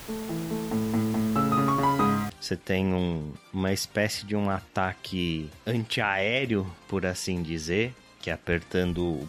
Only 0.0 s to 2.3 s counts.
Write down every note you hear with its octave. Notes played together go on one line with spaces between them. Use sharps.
A3
E3
A3
A2
A2
A2
C#3 E6
D#6
C#3
C#6
C#3
B5
G#2 D#6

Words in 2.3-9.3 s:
Você tem um, uma espécie de um ataque antiaéreo, por assim dizer, que apertando o